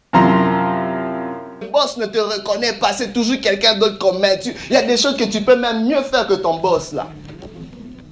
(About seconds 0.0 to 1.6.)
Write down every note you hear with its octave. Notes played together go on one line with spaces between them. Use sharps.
F#2 C3 F3 E4 A#5 C6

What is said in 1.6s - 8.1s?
boss ne te reconnaît pas. C'est toujours quelqu'un d'autre qu'on met. Il y a des choses que tu peux même mieux faire que ton boss là.